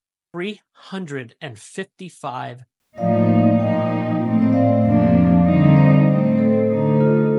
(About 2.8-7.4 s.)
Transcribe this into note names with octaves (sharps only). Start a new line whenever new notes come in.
A2 F3 A#3 D#4 D5 F5
A#2 F3 A#3 D#4 D#5 G5
A2 A3 C4
C5 D#5
D5 F5
F2 C3 F3 A#3 D4
D3 G3 C4 D#4
C5 D#5
A2 A3 C4
A4 C5
D3 A3 D#4
F4 A4